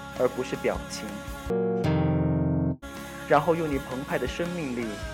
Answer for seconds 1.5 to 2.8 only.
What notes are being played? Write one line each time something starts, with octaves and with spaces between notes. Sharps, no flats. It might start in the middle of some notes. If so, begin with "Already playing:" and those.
Already playing: A#2 F#3 A#3
F2 C3 D#3